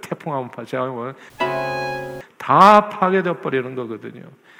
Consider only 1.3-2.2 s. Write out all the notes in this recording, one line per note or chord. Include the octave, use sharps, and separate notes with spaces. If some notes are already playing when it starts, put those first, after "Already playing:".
C#3 A3 C4 D#4 F#4 E5 G#5 B5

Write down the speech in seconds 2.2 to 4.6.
다 파괴되어 버리는 거거든요.